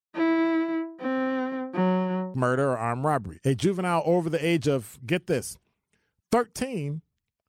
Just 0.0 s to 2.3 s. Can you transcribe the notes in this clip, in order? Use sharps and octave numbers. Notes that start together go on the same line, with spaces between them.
E4
C4
F#3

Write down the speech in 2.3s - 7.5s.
murder or armed robbery. A juvenile over the age of, get this, 13